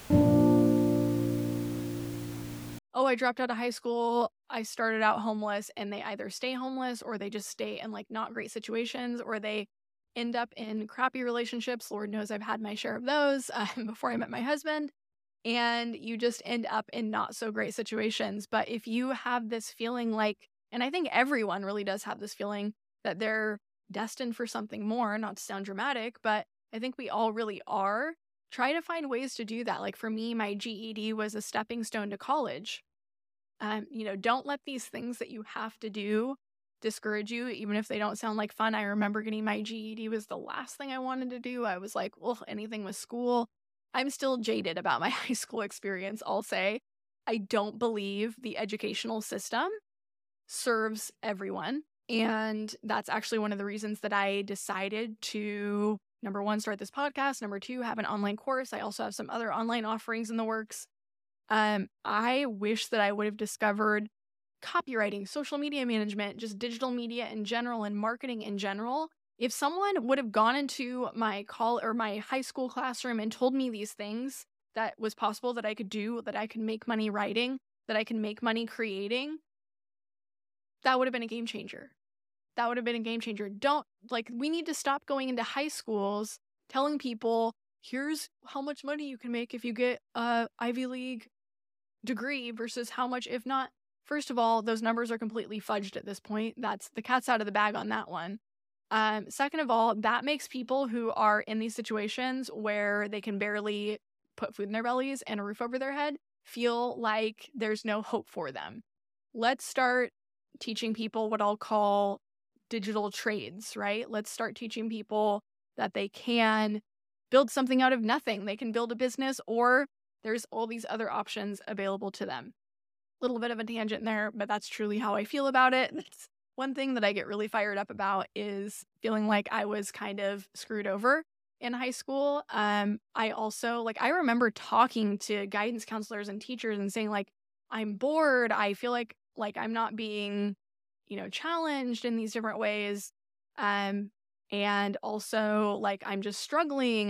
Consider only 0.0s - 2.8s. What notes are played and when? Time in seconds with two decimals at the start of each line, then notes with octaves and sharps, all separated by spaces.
0.10 A#2 F3 D4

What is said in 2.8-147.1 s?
oh, I dropped out of high school, I started out homeless, and they either stay homeless or they just stay in like not great situations or they end up in crappy relationships. Lord knows I've had my share of those um, before I met my husband. And you just end up in not so great situations. But if you have this feeling like and I think everyone really does have this feeling that they're destined for something more, not to sound dramatic, but I think we all really are. Try to find ways to do that. Like for me, my GED was a stepping stone to college. Um, you know, don't let these things that you have to do discourage you, even if they don't sound like fun. I remember getting my GED was the last thing I wanted to do. I was like, well, anything with school. I'm still jaded about my high school experience, I'll say. I don't believe the educational system serves everyone. And that's actually one of the reasons that I decided to number one, start this podcast. Number two, have an online course. I also have some other online offerings in the works. Um, I wish that I would have discovered copywriting, social media management, just digital media in general, and marketing in general. If someone would have gone into my call or my high school classroom and told me these things that was possible that I could do, that I could make money writing, that I can make money creating, that would have been a game changer. That would have been a game changer. Don't like, we need to stop going into high schools telling people, here's how much money you can make if you get a Ivy League degree versus how much if not. First of all, those numbers are completely fudged at this point. That's the cat's out of the bag on that one. Um, second of all, that makes people who are in these situations where they can barely put food in their bellies and a roof over their head feel like there's no hope for them. Let's start teaching people what I'll call digital trades, right? Let's start teaching people that they can build something out of nothing. They can build a business, or there's all these other options available to them. Little bit of a tangent there, but that's truly how I feel about it. That's one thing that I get really fired up about is feeling like I was kind of screwed over in high school. Um, I also like I remember talking to guidance counselors and teachers and saying like I'm bored. I feel like like I'm not being, you know, challenged in these different ways. Um, and also like I'm just struggling.